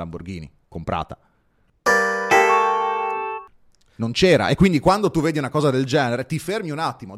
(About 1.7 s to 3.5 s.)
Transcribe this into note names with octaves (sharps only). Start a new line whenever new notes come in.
G3 A#3 B4 D6 A6
G#3 A#3 G4 A4 G5 B6
C#6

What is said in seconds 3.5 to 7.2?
Non c'era. E quindi quando tu vedi una cosa del genere, ti fermi un attimo.